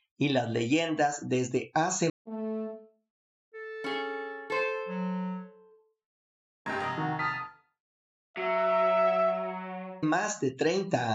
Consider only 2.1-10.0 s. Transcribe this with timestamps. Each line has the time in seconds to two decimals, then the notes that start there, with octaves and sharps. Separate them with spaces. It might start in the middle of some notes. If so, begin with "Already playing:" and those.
2.28 A3
3.54 A4
3.84 C#4 G#4
4.50 A4 C5
4.89 F#3
6.66 G2 G#3 G4 A#5 G#6
6.80 F1 D#5 A#5
6.98 D#3 F#4
7.19 A5 D#6 F6 B6
8.37 F#3 E5